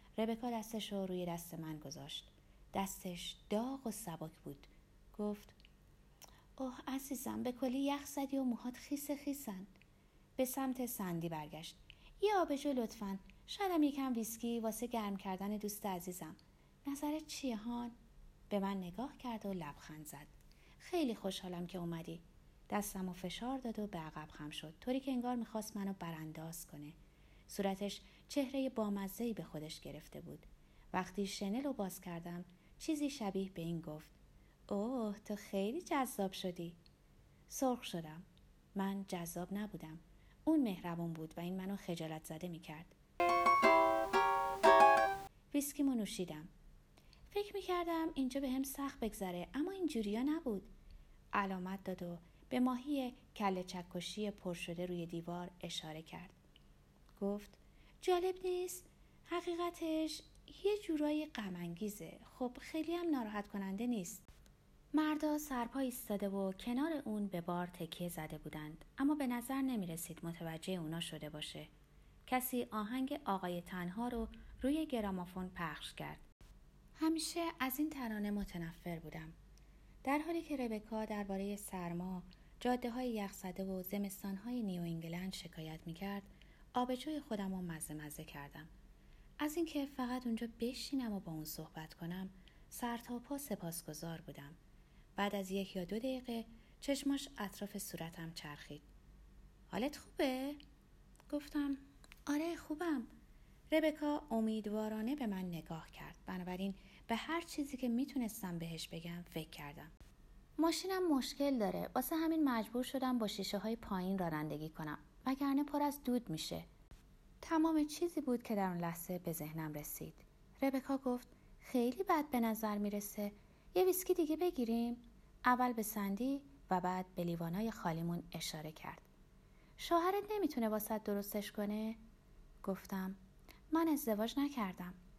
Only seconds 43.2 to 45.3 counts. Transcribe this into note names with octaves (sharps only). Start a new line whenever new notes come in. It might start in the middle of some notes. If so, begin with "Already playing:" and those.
Already playing: F4 C5
C#6
C#6
E4 G4 C#5 C6
G4 A#4 C#5
E4 G4 C#5 A#5
G#5
G5